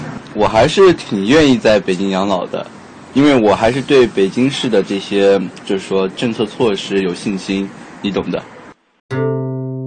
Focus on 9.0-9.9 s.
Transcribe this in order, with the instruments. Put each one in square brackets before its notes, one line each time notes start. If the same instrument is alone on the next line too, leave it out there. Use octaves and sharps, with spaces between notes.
[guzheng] C3